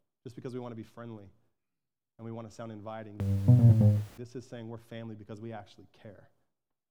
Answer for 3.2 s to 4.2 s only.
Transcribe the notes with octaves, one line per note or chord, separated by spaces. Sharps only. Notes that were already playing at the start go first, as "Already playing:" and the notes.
Already playing: G2
B2
A#2
A2
G#2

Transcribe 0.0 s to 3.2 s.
just because we want to be friendly and we want to sound inviting.